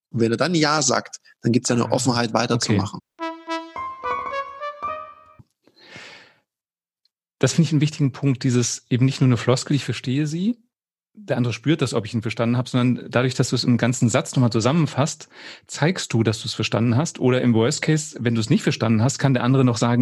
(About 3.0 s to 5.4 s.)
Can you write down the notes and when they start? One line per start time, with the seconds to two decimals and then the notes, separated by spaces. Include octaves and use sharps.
3.20 E4
3.48 E4
3.76 C6
4.04 B4 D6
4.11 C#6
4.19 C6
4.26 C#6
4.31 C#5
4.61 D5
4.83 D6
4.88 D#5 D#6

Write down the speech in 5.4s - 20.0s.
Okay. Das finde ich einen wichtigen Punkt, dieses eben nicht nur eine Floskel, ich verstehe sie, der andere spürt das, ob ich ihn verstanden habe, sondern dadurch, dass du es im ganzen Satz nochmal zusammenfasst, zeigst du, dass du es verstanden hast. Oder im Worst Case, wenn du es nicht verstanden hast, kann der andere noch sagen,